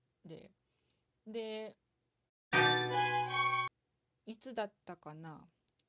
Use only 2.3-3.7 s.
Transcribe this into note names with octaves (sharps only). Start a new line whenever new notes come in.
B2 D#4 G4 A6
B4 G#5 C6
G5 C#6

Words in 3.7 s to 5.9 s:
いつだったかな。